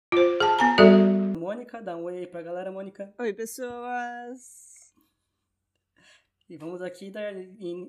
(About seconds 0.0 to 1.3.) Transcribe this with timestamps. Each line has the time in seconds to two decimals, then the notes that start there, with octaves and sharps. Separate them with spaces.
0.12 F4 C5
0.40 G#4 A5
0.59 B3 G#5 A#5
0.78 G3 F#4 G#4 A4 D5 E5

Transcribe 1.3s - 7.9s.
Mônica, dá um oi aí pra galera, Mônica. Oi, pessoas! E vamos aqui dar em